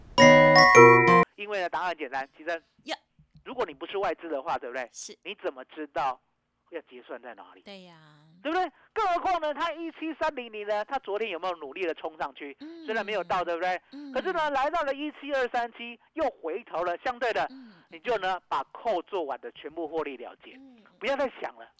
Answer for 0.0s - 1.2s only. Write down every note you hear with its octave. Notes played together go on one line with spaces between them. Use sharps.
D#3 B3 C#5 B5 A#6 C7
F#5 C#6 A#6 B6
B2 F4 A#4 C5 D7
F3 C6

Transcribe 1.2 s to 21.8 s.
因为呢，答案简单，其实呀，如果你不是外资的话，对不对？是，你怎么知道要结算在哪里？对呀，对不对？更何况呢，它一七三零零呢，它昨天有没有努力的冲上去？嗯虽然没有到，对不对？嗯可是呢，来到了一七二三七，又回头了，相对的，嗯你就呢把扣做完的全部获利了结，嗯，不要再想了。